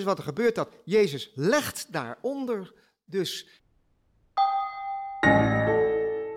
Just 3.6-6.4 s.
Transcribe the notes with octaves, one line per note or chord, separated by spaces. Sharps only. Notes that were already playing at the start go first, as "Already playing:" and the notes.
G5 D#6
A1 E4 D5 G#5 A#6
A4